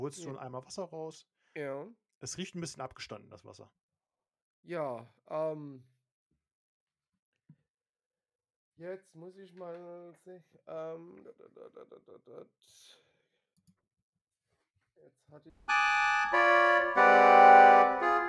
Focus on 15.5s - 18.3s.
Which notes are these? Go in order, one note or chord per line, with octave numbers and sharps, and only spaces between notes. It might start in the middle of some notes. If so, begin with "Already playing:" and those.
G#5 A5 D6 D#6 F#6
F4 C#5 D5 B5
G#3 C4 G4 B4 D5 F#5
F4 G#4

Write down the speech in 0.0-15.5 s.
holst so Ja. 'n Eimer Wasser raus. Ja. Es riecht 'n bisschen abgestanden, das Wasser. Ja, ähm jetzt muss ich mal sich ähm, Jetzt hatte